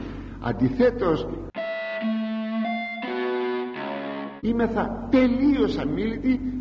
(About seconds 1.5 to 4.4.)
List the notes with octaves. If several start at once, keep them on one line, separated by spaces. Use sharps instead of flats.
G#2 E5
A3
F5
B3 F#4
C#2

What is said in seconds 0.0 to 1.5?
Αντιθέτως